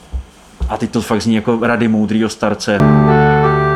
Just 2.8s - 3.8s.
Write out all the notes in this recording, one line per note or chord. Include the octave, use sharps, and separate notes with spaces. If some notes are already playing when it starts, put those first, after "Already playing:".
Already playing: D2 D3 A3 G4
F#4 A4
G4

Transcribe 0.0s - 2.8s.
A teď to fakt zní jako rady moudrýho starce.